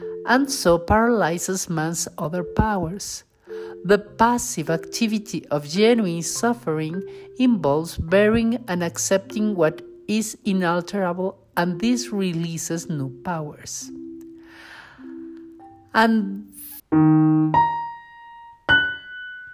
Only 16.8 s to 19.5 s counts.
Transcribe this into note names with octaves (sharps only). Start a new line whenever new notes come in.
D#3
A#5
F#6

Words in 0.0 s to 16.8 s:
and so paralyzes man's other powers. The passive activity of genuine suffering involves bearing and accepting what is inalterable, and this releases new powers. And